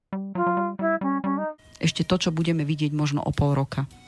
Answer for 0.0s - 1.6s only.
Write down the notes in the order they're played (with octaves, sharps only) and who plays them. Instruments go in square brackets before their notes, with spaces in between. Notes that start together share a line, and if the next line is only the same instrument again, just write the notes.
[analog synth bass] G3
[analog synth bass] F#3 [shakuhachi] F4
[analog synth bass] F#3
G3
[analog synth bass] G3 [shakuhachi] E4
[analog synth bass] G3 [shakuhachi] C#4
[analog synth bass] G3 [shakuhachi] C#4
[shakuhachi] D#4